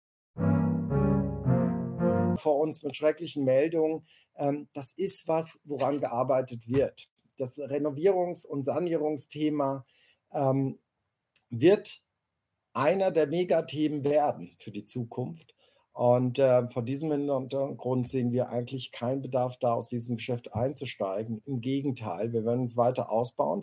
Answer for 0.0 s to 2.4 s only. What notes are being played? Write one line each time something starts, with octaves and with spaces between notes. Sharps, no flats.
G2 E3 A#3 C#4
C#2 C#3 G3 C#4
C3 F3 A#3
G2 F3 A#3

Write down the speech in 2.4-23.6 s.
vor uns mit schrecklichen Meldungen. Ähm, das ist was, woran gearbeitet wird. Das Renovierungs- und Sanierungsthema ähm, wird einer der Megathemen werden für die Zukunft. Und äh, vor diesem Hintergrund sehen wir eigentlich keinen Bedarf da, aus diesem Geschäft einzusteigen. Im Gegenteil, wir werden es weiter ausbauen.